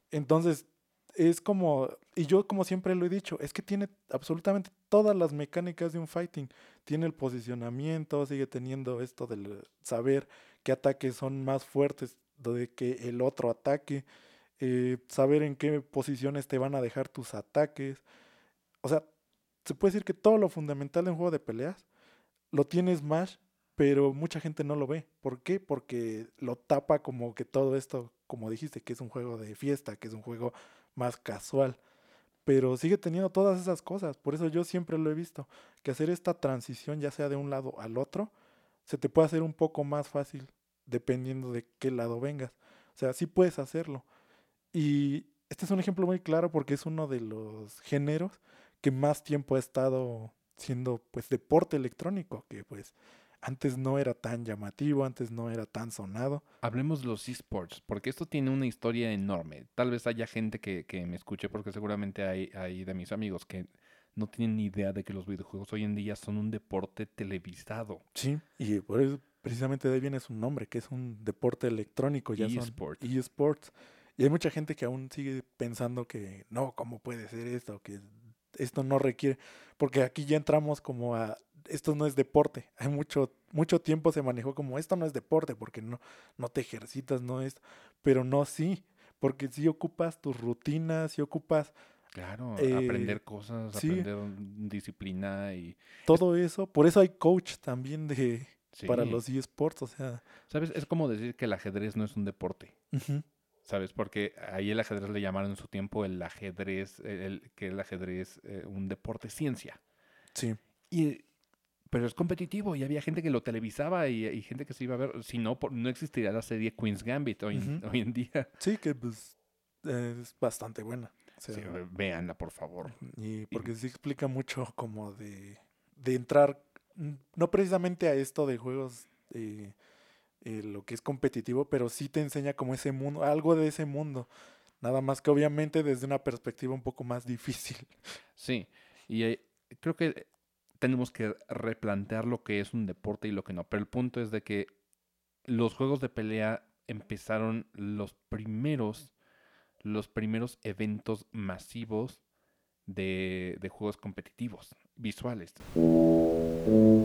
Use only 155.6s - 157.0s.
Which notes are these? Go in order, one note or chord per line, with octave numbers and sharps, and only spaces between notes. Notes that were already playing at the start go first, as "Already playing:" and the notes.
E2
A2